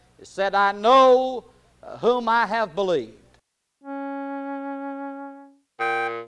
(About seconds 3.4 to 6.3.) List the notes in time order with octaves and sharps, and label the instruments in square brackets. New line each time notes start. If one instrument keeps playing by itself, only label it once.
[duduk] C#4
[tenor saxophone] A#2 [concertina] G5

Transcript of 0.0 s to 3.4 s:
it said, I know uh, whom I have believed,